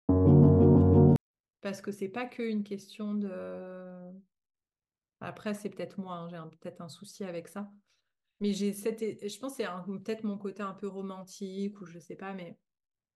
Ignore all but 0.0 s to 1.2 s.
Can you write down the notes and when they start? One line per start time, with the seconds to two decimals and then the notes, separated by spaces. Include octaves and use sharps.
0.09 F#2
0.25 D3 F#3 A#3
0.42 F#2
0.58 D3 F#3 A#3
0.75 F#2
0.92 D3 F#3 A#3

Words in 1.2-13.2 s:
parce que c'est pas qu'une question de... Après, c'est peut-être moi, hein, j'ai peut-être un souci avec ça. Mais j'ai je pense que c'est peut-être mon côté un peu romantique, ou je sais pas, mais